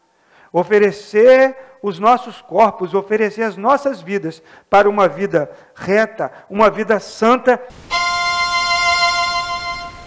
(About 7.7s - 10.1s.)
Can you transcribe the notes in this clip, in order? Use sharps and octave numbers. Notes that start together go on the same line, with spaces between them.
F5 C6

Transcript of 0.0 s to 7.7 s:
Oferecer os nossos corpos, oferecer as nossas vidas para uma vida reta, uma vida santa